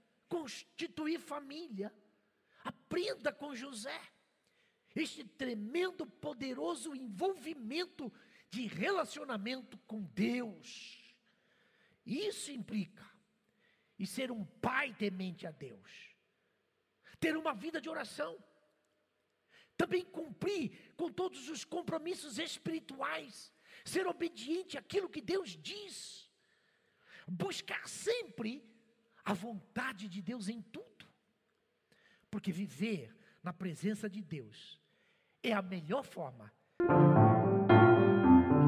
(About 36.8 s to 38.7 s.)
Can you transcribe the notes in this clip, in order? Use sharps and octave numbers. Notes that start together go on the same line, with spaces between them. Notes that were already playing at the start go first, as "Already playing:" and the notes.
Already playing: F4
D3 F3
A2
G3
A2 F4
G3
F2
D3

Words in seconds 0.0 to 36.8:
constituir família, aprenda com José este tremendo, poderoso envolvimento de relacionamento com Deus. Isso implica e ser um pai temente a Deus, ter uma vida de oração, também cumprir com todos os compromissos espirituais, ser obediente àquilo que Deus diz, buscar sempre a vontade de Deus em tudo, porque viver na presença de Deus é a melhor forma